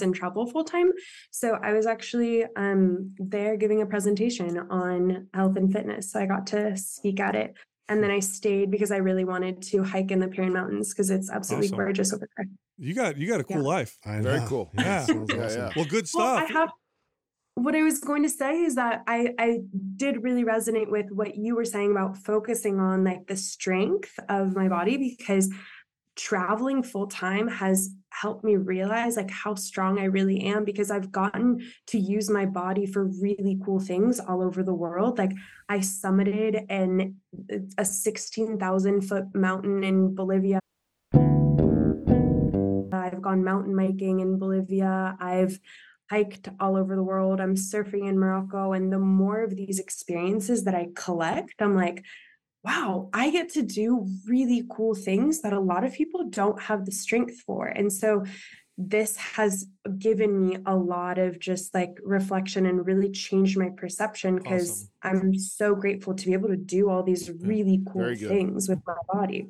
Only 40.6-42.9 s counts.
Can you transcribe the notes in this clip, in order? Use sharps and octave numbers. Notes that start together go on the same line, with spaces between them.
D2 D3 E3 B3
A1 D#2
F1 D2 D#3 B3
G2